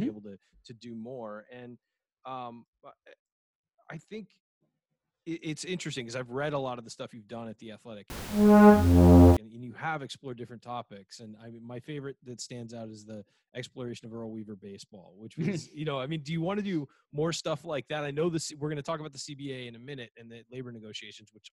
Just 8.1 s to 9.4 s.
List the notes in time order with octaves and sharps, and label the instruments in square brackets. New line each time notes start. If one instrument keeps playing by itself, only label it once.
[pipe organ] G#3
F2